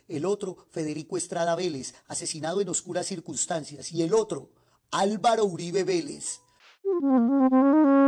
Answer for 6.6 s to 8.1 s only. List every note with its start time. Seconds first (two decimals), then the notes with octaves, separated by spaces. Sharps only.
6.85 G4
6.93 F4
7.01 C#4
7.10 C4
7.18 A#3
7.28 C#4
7.40 C4
7.51 C4
7.62 C#4
7.73 D#4
7.84 C#4